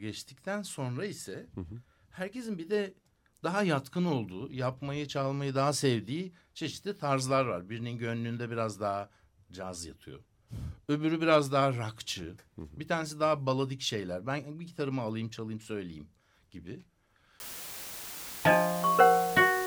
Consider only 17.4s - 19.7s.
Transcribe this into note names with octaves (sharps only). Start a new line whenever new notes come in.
F3 D4 D#5 A5
C#6
A#4 C5 F#5
F#4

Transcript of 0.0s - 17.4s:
geçtikten sonra ise hı hı. herkesin bir de daha yatkın olduğu, yapmayı, çalmayı daha sevdiği çeşitli tarzlar var. Birinin gönlünde biraz daha caz yatıyor. Öbürü biraz daha rockçı. Bir tanesi daha baladik şeyler. Ben bir gitarımı alayım, çalayım, söyleyeyim gibi.